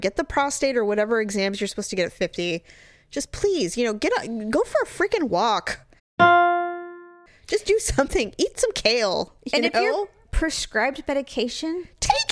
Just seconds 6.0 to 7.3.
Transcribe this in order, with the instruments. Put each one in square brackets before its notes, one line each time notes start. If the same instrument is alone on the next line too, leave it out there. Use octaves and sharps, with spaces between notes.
[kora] F4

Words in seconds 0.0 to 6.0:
Get the prostate or whatever exams you're supposed to get at fifty. Just please, you know, get a, go for a freaking walk.